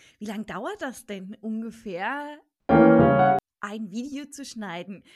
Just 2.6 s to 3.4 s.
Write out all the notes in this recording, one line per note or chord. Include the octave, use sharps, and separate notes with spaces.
E3 A#3 C#4 G5
C#3 G3 C#4
F#5